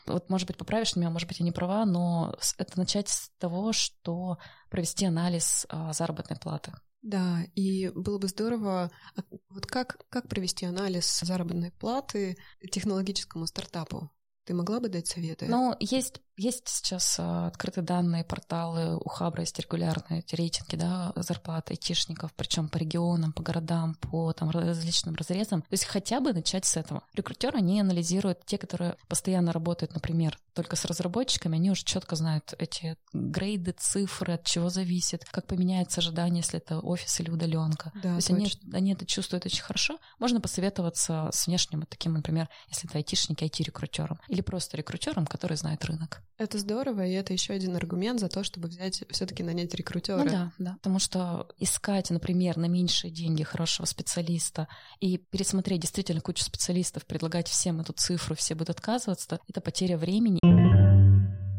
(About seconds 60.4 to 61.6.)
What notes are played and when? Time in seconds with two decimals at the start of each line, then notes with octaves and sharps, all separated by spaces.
60.43 F3
60.50 G#2
60.57 A#2
60.65 F#3
60.72 G2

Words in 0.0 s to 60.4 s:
Вот, может быть, поправишь меня, может быть, я не права, но это начать с того, что провести анализ а, заработной платы. Да, и было бы здорово, а вот как, как провести анализ заработной платы технологическому стартапу? Ты могла бы дать советы? Ну, есть есть сейчас а, открытые данные, порталы, у Хабра есть регулярные эти рейтинги, да, зарплат айтишников, причем по регионам, по городам, по там различным разрезам. То есть хотя бы начать с этого. Рекрутеры, они анализируют те, которые постоянно работают, например, только с разработчиками, они уже четко знают эти грейды, цифры, от чего зависит, как поменяется ожидание, если это офис или удаленка. Да, То есть они, они это чувствуют очень хорошо. Можно посоветоваться с внешним вот таким, например, если это айтишники, IT-рекрутером. Или просто рекрутером, который знает рынок. Это здорово, и это еще один аргумент за то, чтобы взять, все-таки нанять рекрутера. Ну да, да. Потому что искать, например, на меньшие деньги хорошего специалиста и пересмотреть действительно кучу специалистов, предлагать всем эту цифру, все будут отказываться, это потеря времени